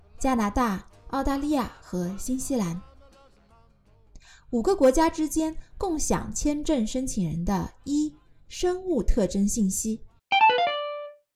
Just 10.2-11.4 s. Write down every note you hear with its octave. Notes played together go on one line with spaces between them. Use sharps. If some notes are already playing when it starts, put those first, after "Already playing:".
G5
A5
B4
F5
D5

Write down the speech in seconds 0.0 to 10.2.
加拿大、澳大利亚和新西兰。五个国家之间共享签证申请人的一生物特征信息，